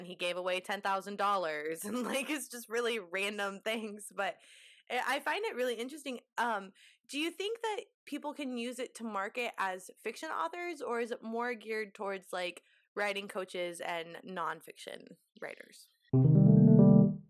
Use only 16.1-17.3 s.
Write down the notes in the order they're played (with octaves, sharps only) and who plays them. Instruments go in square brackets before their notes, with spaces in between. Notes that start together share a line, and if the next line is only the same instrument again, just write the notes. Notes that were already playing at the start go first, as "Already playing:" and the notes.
[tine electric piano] C3
D#3
G3
A3
A#3
A3
G3
D#3